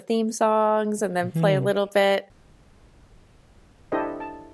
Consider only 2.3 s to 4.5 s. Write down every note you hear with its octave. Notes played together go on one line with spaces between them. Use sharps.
D4 E4 G4 A4 C5 D#5
A5